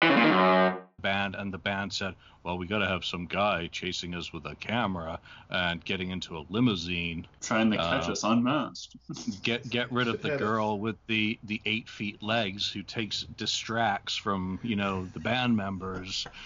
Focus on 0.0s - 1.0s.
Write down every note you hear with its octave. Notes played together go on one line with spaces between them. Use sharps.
E3
C#3
A#2
D#3
F#2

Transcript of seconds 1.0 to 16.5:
band, and the band said, "Well, we got to have some guy chasing us with a camera and getting into a limousine. Trying to catch Uh, us unmasked. Get get rid of the girl with the the eight feet legs who takes distracts from you know the band members.